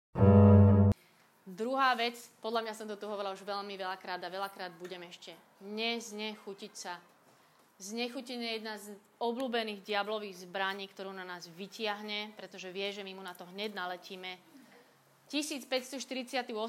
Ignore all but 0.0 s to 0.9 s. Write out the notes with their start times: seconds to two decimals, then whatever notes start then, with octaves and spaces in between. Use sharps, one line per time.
0.16 G2 G#3